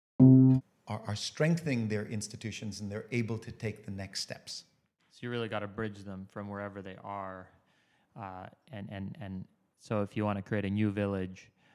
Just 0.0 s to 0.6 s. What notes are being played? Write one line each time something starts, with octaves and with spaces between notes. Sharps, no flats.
C3